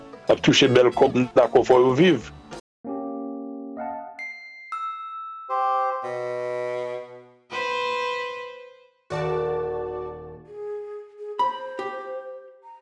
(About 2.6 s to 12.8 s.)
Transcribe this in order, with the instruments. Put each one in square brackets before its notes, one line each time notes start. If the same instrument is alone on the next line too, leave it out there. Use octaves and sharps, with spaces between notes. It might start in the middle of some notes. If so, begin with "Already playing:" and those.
[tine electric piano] A#3 C#4 G4
D#5 F5 F#5 A5
[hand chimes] C7
E6
[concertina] G4 C5
[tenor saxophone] B2
[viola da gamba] B4 C5
[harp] D#1 [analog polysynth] F#4 D5 A5
[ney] G#4
G#4
[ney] C5 [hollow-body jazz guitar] B5
[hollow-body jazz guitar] G4
[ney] A#5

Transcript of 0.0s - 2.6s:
ap touche bel kop nan kon fò yo viv.